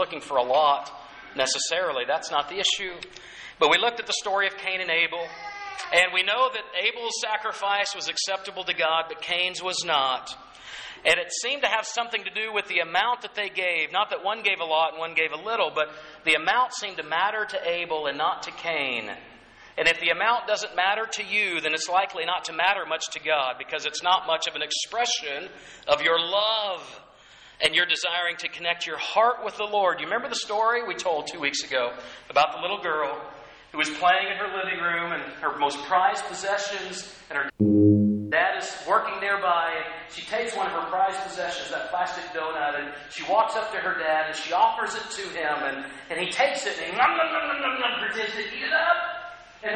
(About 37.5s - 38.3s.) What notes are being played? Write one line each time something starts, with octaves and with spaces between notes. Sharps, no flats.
G#2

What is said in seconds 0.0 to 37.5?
looking for a lot necessarily, that's not the issue. But we looked at the story of Cain and Abel, and we know that Abel's sacrifice was acceptable to God, but Cain's was not. And it seemed to have something to do with the amount that they gave. Not that one gave a lot and one gave a little, but the amount seemed to matter to Abel and not to Cain. And if the amount doesn't matter to you, then it's likely not to matter much to God because it's not much of an expression of your love and you're desiring to connect your heart with the Lord. You remember the story we told two weeks ago about the little girl who was playing in her living room and her most prized possessions, and her